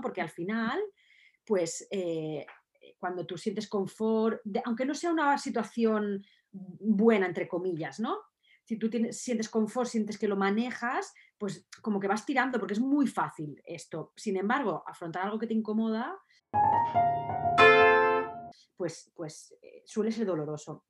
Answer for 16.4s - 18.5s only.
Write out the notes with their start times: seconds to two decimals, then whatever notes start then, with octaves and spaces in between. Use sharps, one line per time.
16.54 G#5
16.64 A5
16.73 A#5
16.95 F5
17.29 F#5
17.44 F5
17.58 C4 F4 A4 F5
17.80 F5